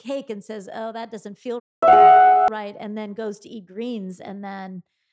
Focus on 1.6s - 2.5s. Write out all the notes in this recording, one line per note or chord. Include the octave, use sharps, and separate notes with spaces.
E5
F#5
G#4